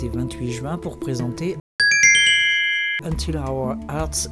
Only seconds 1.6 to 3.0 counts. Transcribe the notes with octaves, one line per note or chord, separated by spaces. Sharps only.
G#6
D7
C7
G7
F#7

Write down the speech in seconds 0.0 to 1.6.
et 28 juin, pour présenter